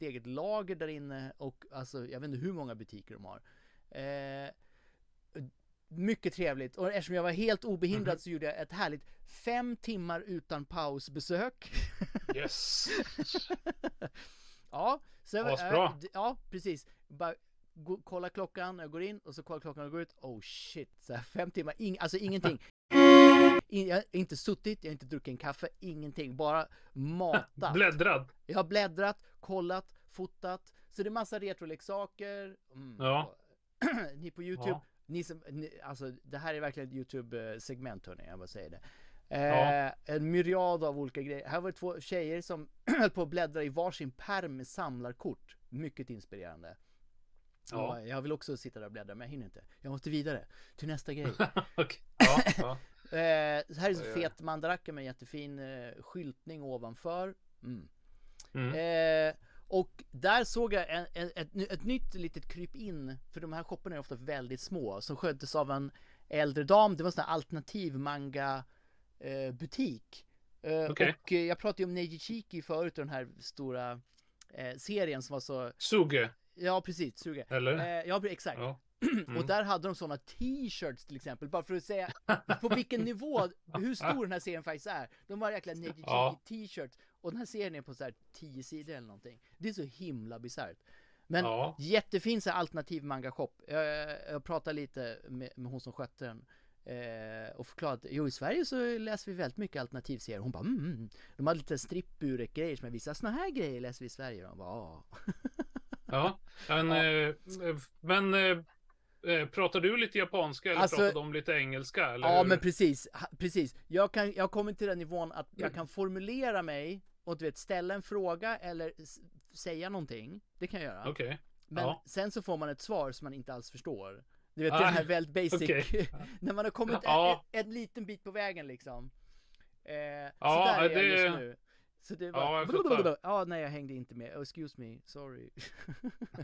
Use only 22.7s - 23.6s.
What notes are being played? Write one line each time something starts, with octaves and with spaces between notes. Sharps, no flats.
C#4 F4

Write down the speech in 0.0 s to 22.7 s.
eget lager där inne och alltså jag vet inte hur många butiker de har. Eh, mycket trevligt och eftersom jag var helt obehindrad Mhm. så gjorde jag ett härligt fem timmar utan pausbesök. Yes. ja, så äh, ja, precis. Bara gå, kolla klockan jag går in och så kolla klockan jag går ut. Oh shit, så här, fem timmar, ing, alltså ingenting.